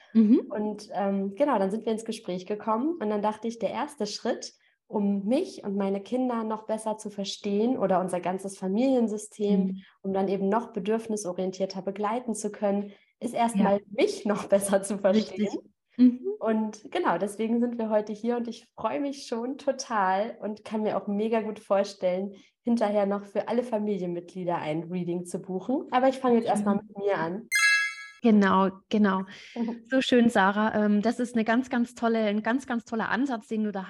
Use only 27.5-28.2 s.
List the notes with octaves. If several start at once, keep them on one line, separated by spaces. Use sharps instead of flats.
E6 G#6 C7 C#7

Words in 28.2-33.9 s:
Genau, genau. So schön, Sarah. Ähm, das ist eine ganz, ganz tolle, ein ganz, ganz toller Ansatz, den du da